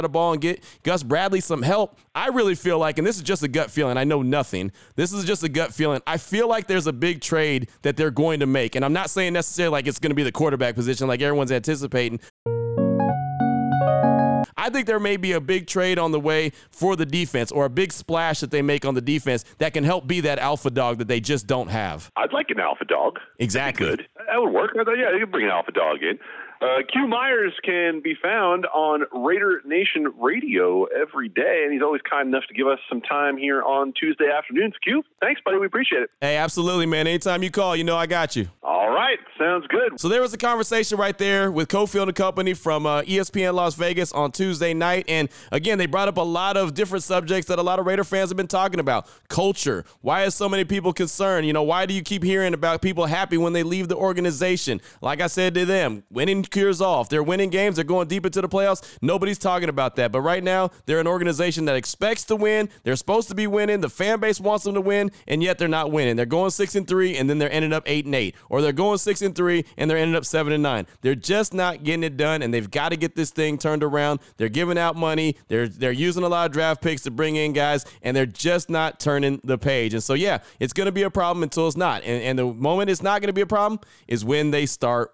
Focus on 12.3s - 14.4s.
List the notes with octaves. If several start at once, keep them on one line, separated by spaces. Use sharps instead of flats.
A#2 A#4
F#3 A#3 C#4 C#5
G#5
C#3 F#5
A#3 C#4 F#5
C#3 F#5
C#5
D#5
A#3 C#4 G#5
G#5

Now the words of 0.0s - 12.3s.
of the ball and get Gus Bradley some help. I really feel like, and this is just a gut feeling. I know nothing. This is just a gut feeling. I feel like there's a big trade that they're going to make, and I'm not saying necessarily like it's going to be the quarterback position like everyone's anticipating.